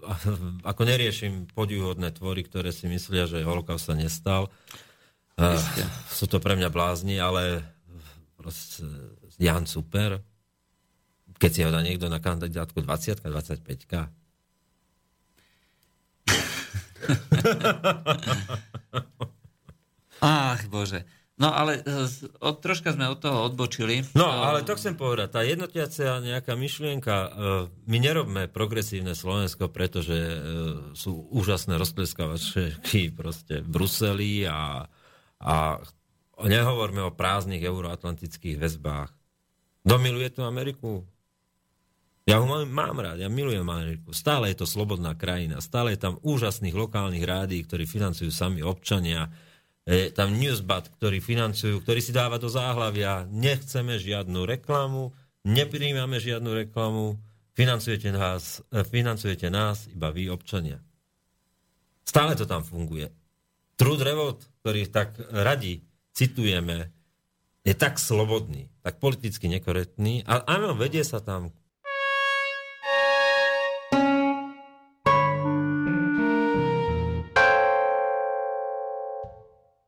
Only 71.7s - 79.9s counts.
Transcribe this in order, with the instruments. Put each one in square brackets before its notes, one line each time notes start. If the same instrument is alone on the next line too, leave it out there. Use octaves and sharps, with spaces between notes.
[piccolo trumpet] C#5
[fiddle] C#5 A#5 [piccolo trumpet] G#5
[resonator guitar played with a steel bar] C#4
[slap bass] G2 D3 [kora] C#5 [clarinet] B5
[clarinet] D4
[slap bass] D#3 F3 F#3
[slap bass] A3 [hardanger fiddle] A#4
[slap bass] C3 E3 G3
E2 A#2
[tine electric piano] A4 C5 C#5 F5 G5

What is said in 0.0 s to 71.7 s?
ako neriešim podivhodné tvory, ktoré si myslia, že holokaust sa nestal. Uh, sú to pre mňa blázni, ale proste Jan Super, keď si ho dá niekto na kandidátku 20 25 Ach, bože. No ale e, od, troška sme od toho odbočili. No, ale to chcem povedať. Tá jednotiacia nejaká myšlienka, e, my nerobme progresívne Slovensko, pretože e, sú úžasné rozpleskávačky proste v Bruseli a, a nehovorme o prázdnych euroatlantických väzbách. Kto miluje tú Ameriku? Ja ho mám, mám rád, ja milujem Ameriku. Stále je to slobodná krajina, stále je tam úžasných lokálnych rádií, ktorí financujú sami občania, je tam Newsbat, ktorý financujú, ktorý si dáva do záhlavia, nechceme žiadnu reklamu, nepríjmame žiadnu reklamu, financujete nás, eh, financujete nás iba vy, občania. Stále to tam funguje. Trud Revolt, ktorý tak radi citujeme, je tak slobodný, tak politicky nekorektný, ale áno, vedie sa tam